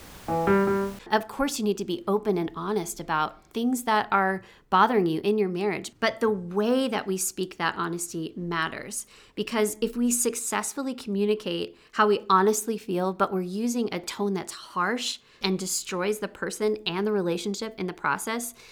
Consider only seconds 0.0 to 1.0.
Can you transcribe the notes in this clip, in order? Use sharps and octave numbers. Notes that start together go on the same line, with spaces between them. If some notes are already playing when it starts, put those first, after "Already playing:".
E3
G3
G3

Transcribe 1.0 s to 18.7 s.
Of course, you need to be open and honest about things that are bothering you in your marriage, but the way that we speak that honesty matters. Because if we successfully communicate how we honestly feel, but we're using a tone that's harsh, and destroys the person and the relationship in the process,